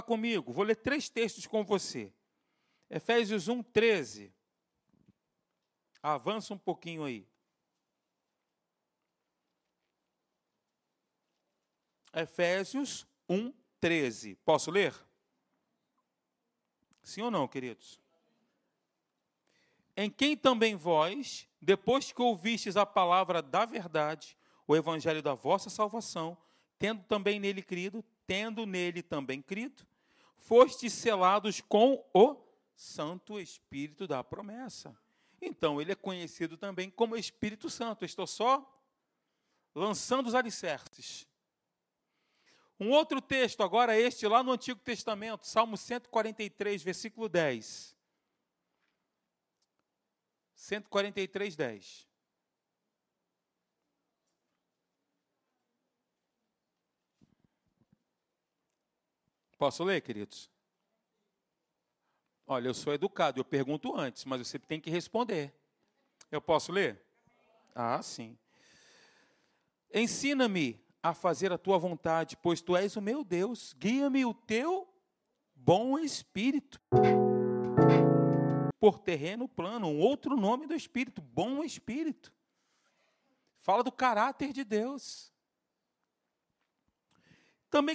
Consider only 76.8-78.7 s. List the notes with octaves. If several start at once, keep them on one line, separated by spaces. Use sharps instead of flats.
B2 G#3 B3
C#3 E3 B3 A4